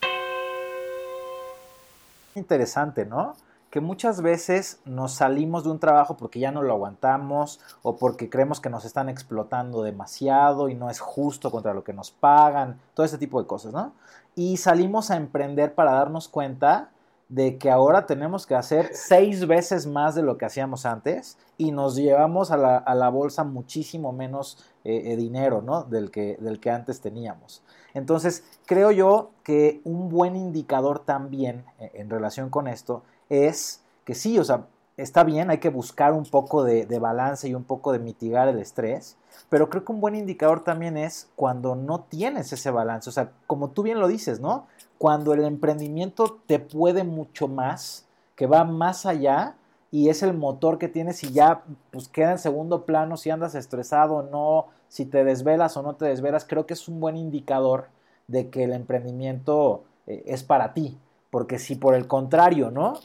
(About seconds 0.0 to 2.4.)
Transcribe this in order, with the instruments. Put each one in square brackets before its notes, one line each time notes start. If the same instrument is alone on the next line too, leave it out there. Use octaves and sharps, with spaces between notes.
[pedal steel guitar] F#4 C5